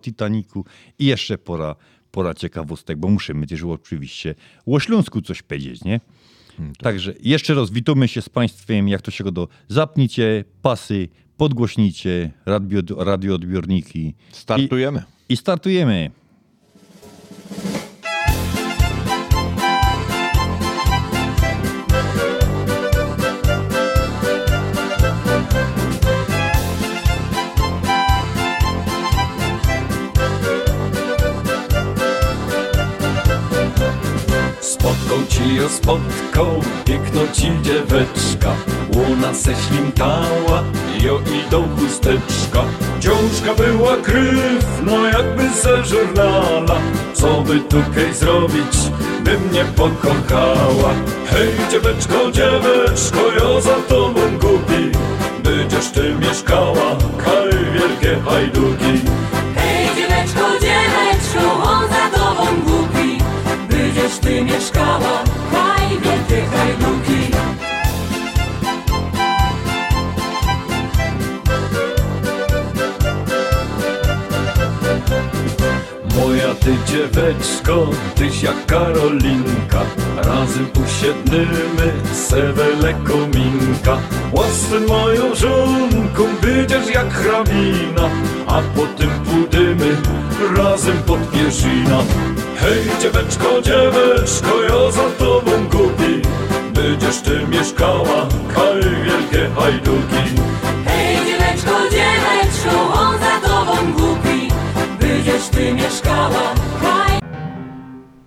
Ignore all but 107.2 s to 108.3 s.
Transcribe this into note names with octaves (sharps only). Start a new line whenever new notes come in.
E2
D#3
F2
C3